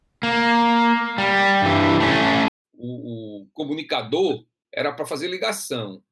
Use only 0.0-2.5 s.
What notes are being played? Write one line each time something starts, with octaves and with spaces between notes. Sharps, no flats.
A#3
G3
G2 E3
A3 C#4